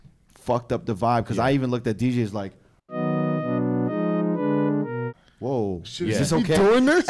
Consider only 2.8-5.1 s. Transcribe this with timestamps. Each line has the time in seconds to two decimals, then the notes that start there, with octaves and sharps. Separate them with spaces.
2.91 D#3 F#3 B3 D#5
3.39 B2 F#3 B3 D4
3.87 F3 G#3 D#4 D#5
4.35 D3 G#3 D4 B4
4.83 B2 A#4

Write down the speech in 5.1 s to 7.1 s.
"Whoa, Should is we this okay?" doing this?